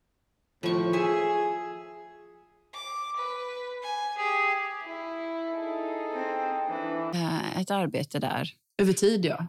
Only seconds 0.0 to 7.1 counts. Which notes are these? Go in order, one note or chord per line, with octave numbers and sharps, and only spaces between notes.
A2 F3 C#6
G#4 E5 G#5
D6
B4
G#5
G4 G#4
E4
D#4 G#4 A4
C4
E3 D4